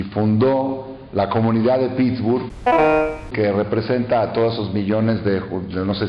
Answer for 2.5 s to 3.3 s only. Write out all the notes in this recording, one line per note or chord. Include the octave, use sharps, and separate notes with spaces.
B3
E4
D#3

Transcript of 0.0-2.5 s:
fundó la comunidad de Pittsburgh